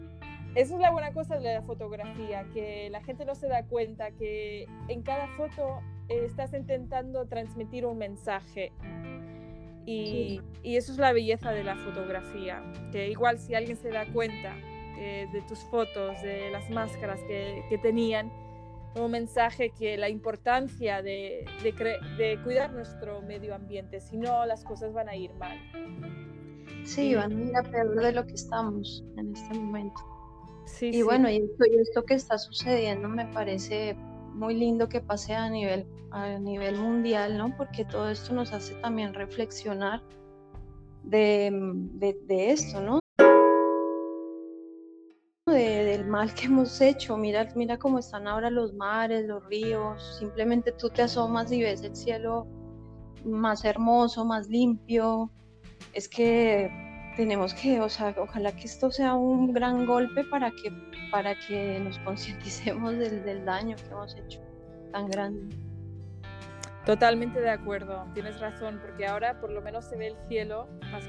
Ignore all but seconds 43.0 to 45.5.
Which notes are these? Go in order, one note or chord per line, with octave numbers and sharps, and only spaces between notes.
E4 G#4 A#4 C#5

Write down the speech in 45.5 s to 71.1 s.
De, del mal que hemos hecho. Mira, mira cómo están ahora los mares, los ríos. Simplemente tú te asomas y ves el cielo más hermoso, más limpio. Es que tenemos que, o sea, ojalá que esto sea un gran golpe para que, para que nos concienticemos del, del daño que hemos hecho tan grande. Totalmente de acuerdo, tienes razón, porque ahora por lo menos se ve el cielo más